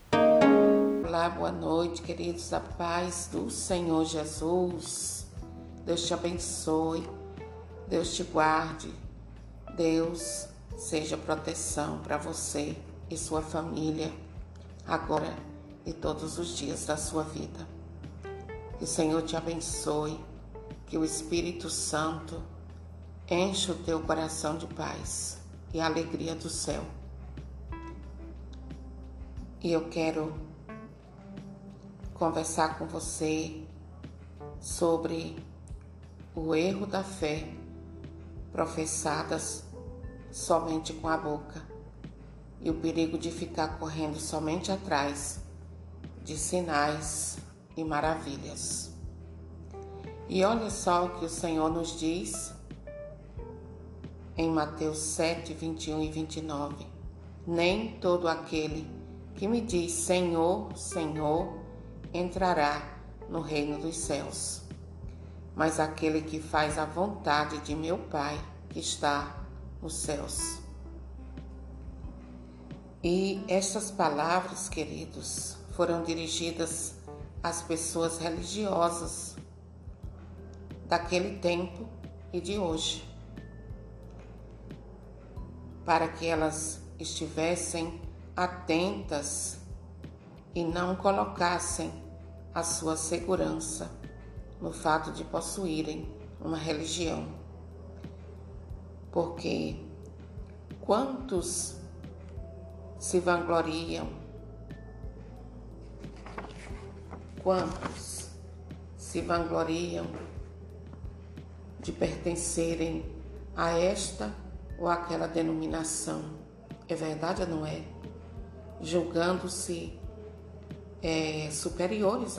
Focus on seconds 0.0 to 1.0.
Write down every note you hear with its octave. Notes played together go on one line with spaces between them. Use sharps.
A#3 D#4
G#3 C#4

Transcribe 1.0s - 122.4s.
olá, boa noite, queridos. A paz do Senhor Jesus. Deus te abençoe, Deus te guarde, Deus seja proteção para você e sua família, agora e todos os dias da sua vida. Que o Senhor te abençoe, que o Espírito Santo enche o teu coração de paz e alegria do céu e eu quero conversar com você sobre o erro da fé professadas somente com a boca e o perigo de ficar correndo somente atrás de sinais e maravilhas. E olha só o que o Senhor nos diz em Mateus 7, 21 e 29. Nem todo aquele que me diz Senhor, Senhor, entrará no reino dos céus. Mas aquele que faz a vontade de meu Pai que está nos céus. E estas palavras, queridos, foram dirigidas às pessoas religiosas daquele tempo e de hoje, para que elas estivessem atentas e não colocassem a sua segurança no fato de possuírem uma religião. Porque quantos se vangloriam, quantos se vangloriam de pertencerem a esta ou aquela denominação. É verdade ou não é? Julgando-se é, superiores